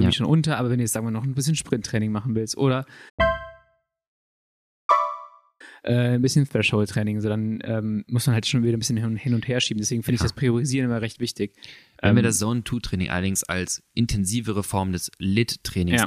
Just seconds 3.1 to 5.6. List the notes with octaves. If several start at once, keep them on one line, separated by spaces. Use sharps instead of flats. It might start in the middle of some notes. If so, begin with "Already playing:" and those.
G1 C2 E5 C6 G6
D5 E5 B5 C#6 D6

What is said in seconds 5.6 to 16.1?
äh, ein bisschen Threshold-Training, so dann ähm, muss man halt schon wieder ein bisschen hin hin und her schieben. Deswegen finde ich das Priorisieren immer recht wichtig. Wenn Ähm, wir das Zone-2-Training allerdings als intensivere Form des Lit-Trainings Ja.